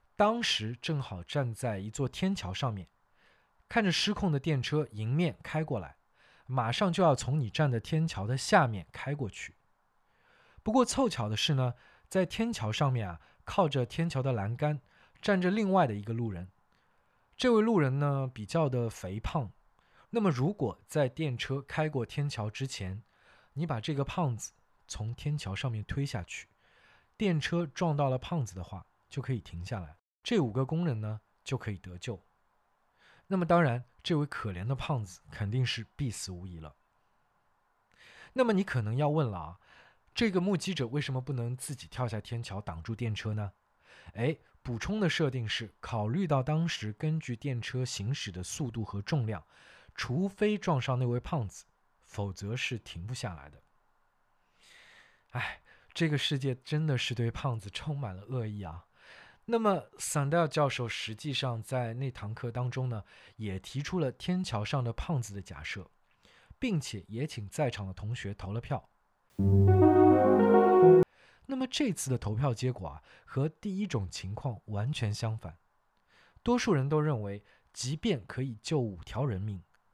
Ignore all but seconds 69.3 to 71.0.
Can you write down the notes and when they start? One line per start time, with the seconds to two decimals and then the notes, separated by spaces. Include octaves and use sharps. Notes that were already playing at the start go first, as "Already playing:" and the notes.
69.39 G2
69.52 G2
69.67 F#4
69.82 D#4
69.95 F#4
70.11 C4
70.24 G#3
70.39 A#4
70.54 F#4
70.68 F#4
70.82 E3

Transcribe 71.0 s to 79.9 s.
那么这次的投票结果啊，和第一种情况完全相反。多数人都认为，即便可以救五条人命，